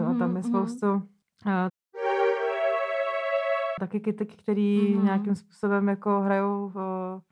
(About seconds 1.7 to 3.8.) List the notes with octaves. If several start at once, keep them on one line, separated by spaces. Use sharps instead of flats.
G4 A#4 C#5 G5
C#5 E5